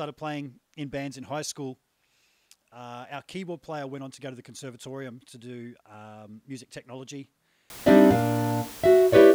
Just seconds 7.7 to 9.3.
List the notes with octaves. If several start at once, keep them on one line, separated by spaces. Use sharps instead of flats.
G3 C4 D4 D#4 D5 E5
A#2 D4 F5
F#4 E5
E4 G4 B4 C#5 D5